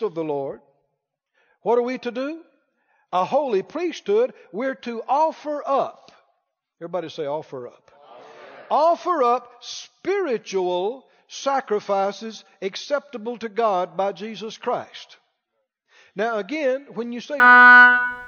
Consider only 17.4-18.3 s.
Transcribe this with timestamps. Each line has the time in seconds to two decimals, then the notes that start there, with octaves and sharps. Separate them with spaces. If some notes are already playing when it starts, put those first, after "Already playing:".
Already playing: B3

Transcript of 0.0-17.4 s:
of the Lord, what are we to do? A holy priesthood, we're to offer up. Everybody say offer up. Offer, offer up spiritual sacrifices acceptable to God by Jesus Christ. Now again, when you say